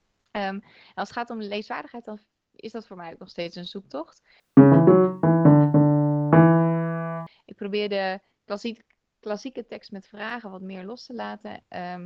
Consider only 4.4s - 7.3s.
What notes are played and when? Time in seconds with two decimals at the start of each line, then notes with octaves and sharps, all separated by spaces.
4.57 C#3
4.72 E3
4.87 F#3
5.23 E3
5.45 D3
5.74 D3
6.33 E3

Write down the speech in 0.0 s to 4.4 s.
Um, als het gaat om leesvaardigheid, dan is dat voor mij ook nog steeds een zoektocht.